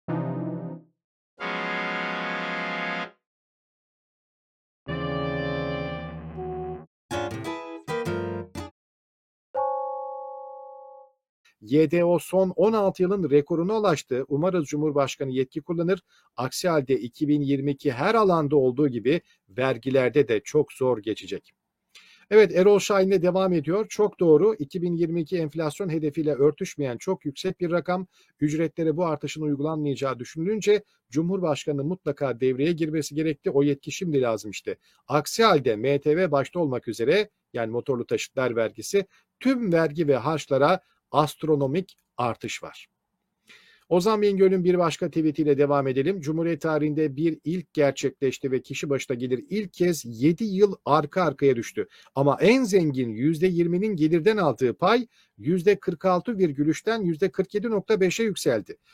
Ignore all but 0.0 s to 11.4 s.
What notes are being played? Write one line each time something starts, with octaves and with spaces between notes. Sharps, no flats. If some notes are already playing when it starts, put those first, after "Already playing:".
C3 E3 F3 D4 D#4
F3 F#3 G#3 B3 C#4 F5
D#2 C#3 E3 C4 D5
F#4
G#2 C#4 D4 F4 G#5
A2 C3
E4 G#4 B4 A5
A#3 G4 B4 D#5
G2 F3 A3 A#4
D4 E4 G#4
C5 C#5 G#5 A5 C#6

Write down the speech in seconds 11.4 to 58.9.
YDO son 16 yılın rekoruna ulaştı. Umarız Cumhurbaşkanı yetki kullanır. Aksi halde 2022 her alanda olduğu gibi vergilerde de çok zor geçecek. Evet Erol Şahin'le devam ediyor. Çok doğru. 2022 enflasyon hedefiyle örtüşmeyen çok yüksek bir rakam. Ücretlere bu artışın uygulanmayacağı düşünülünce Cumhurbaşkanı mutlaka devreye girmesi gerekti. O yetki şimdi lazım işte. Aksi halde MTV başta olmak üzere yani motorlu taşıtlar vergisi tüm vergi ve harçlara astronomik artış var. Ozan Bingöl'ün bir başka tweetiyle devam edelim. Cumhuriyet tarihinde bir ilk gerçekleşti ve kişi başına gelir ilk kez 7 yıl arka arkaya düştü. Ama en zengin %20'nin gelirden aldığı pay %46,3'ten %47,5'e yükseldi.